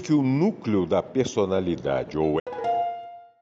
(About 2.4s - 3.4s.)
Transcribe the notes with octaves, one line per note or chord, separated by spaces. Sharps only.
B4
G#5
A#4
F5